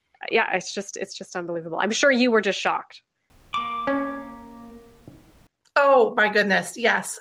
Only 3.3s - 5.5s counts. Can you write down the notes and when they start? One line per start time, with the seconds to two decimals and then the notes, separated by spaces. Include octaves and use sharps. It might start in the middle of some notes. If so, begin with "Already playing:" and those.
3.54 A#3 D6
3.87 C#4